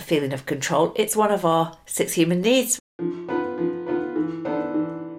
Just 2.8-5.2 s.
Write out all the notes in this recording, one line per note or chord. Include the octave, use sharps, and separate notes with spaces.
F3
B3 F4 B4
F3
B3 F4 B4
E3
B3 D4 A4 C5
E3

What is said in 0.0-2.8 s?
feeling of control. It's one of our six human needs,